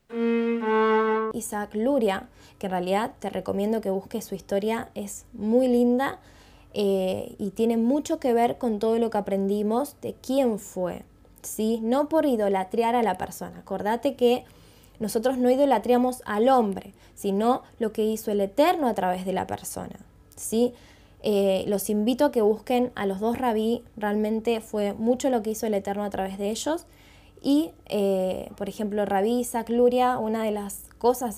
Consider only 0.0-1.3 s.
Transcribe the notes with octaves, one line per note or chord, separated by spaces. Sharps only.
A#3
A3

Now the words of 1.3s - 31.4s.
Isaac Luria, que en realidad te recomiendo que busques su historia, es muy linda eh, y tiene mucho que ver con todo lo que aprendimos de quién fue, ¿sí? No por idolatrear a la persona. Acordate que nosotros no idolatriamos al hombre, sino lo que hizo el Eterno a través de la persona. ¿sí? Eh, los invito a que busquen a los dos rabí, realmente fue mucho lo que hizo el Eterno a través de ellos. Y, eh, por ejemplo, Rabí Isaac Luria, una de las cosas,